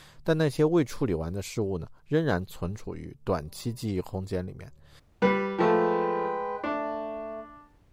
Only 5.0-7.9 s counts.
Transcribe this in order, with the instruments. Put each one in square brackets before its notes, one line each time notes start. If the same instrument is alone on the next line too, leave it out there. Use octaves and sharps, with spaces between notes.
[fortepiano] G3 B4
[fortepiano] F3 A3 [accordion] G#3 B4 G5
[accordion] A3 [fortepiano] D4